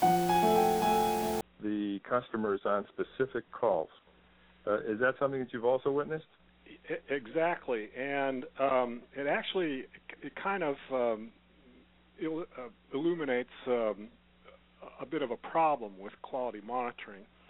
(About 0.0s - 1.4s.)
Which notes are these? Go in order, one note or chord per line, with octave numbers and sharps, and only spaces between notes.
F3 F#5
G#5
A3
G5
A3 G#5
A3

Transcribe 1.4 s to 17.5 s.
the customers on specific calls. Uh, is that something that you've also witnessed? Exactly, and um, it actually it kind of um, il- uh, illuminates um, a bit of a problem with quality monitoring.